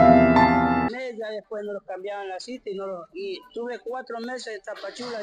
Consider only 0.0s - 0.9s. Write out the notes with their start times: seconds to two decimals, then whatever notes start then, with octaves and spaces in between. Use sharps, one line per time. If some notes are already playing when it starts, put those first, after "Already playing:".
Already playing: E2 C3 F3 E5 F5
0.36 A5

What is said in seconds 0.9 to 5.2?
mes, ya después nos cambiaban la cita y, no y tuve cuatro meses en Tapachula